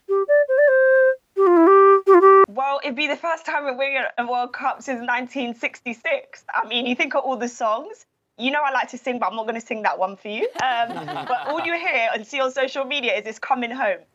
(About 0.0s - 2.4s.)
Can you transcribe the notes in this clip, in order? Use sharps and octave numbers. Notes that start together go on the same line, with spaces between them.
G4
D5
C5
D5
C5
G4
F4
E4
G4
G4
F4
G4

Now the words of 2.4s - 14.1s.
Well, it'd be the first time we're winning a World Cup since 1966. I mean, you think of all the songs. You know I like to sing, but I'm not going to sing that one for you. Um, but all you hear and see on social media is this coming home